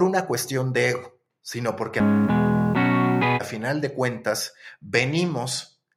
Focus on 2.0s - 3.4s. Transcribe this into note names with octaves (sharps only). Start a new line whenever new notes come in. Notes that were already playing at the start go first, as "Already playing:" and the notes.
Already playing: G#2 G#3 C#4
E2 B2 G#3
B2 F#3 C#4 F#4
B2 B3 G#4 B4